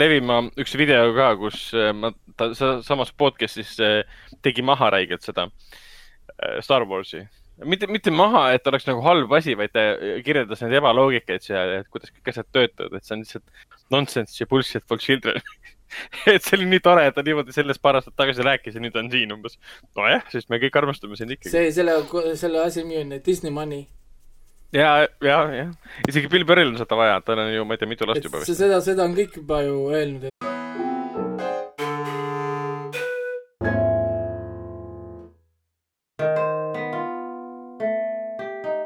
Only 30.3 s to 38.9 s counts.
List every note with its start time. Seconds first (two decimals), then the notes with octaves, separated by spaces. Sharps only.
30.41 E3 B3 C#5 D#6
30.75 C4 F4 F#4 G#4 G5
31.14 B1 A4 A#4 E6
31.38 G#4 C5 D5 F#5 G5
31.79 D3 A4
32.05 G#4
32.93 B4
33.61 E2 G#2 F3 A3 C#4 G#6
36.19 D#3
36.36 C5
36.74 B3
36.93 F4
37.80 A3
38.39 G4
38.64 D#4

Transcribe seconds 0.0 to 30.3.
levima üks video ka, kus äh, ma, ta sa- samas podcast'is äh, tegi maha räigelt seda äh, Star Warsi. mitte, mitte maha, et oleks nagu halb asi, vaid ta kirjeldas neid ebaloogikaid seal, et kuidas kõik asjad töötavad, et see on lihtsalt nonsense ja bullshit for children. et see oli nii tore, et ta niimoodi sellest paar aastat tagasi rääkis ja nüüd on siin umbes. nojah, sest me kõik armastame sind ikkagi. see, selle, selle asja nimi on Disney Money. ja, ja, jah, isegi Bill Burril on seda vaja, tal on ju, ma ei tea, mitu last et juba seda, seda on kõik juba ju öelnud,